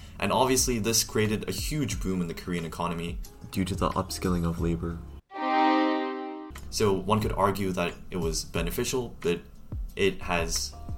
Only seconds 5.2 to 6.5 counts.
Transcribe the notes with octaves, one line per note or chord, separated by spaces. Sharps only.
C4 D#4 G4